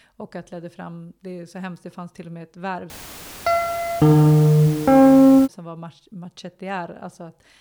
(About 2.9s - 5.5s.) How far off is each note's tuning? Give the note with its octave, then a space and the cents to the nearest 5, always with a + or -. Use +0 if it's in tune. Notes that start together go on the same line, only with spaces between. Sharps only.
F5 -45
D#3 -40
C4 +40